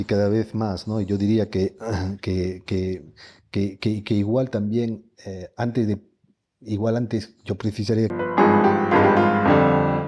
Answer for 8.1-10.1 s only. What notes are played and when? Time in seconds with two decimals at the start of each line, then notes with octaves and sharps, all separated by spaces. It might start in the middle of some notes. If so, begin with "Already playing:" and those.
Already playing: G1 F3
8.19 B4
8.37 G#1 G2 F3 G#3 G#4
8.64 G4
8.91 G#1 G2 F3 G#3 F4
9.04 G4
9.17 F4
9.45 F2 D3 G3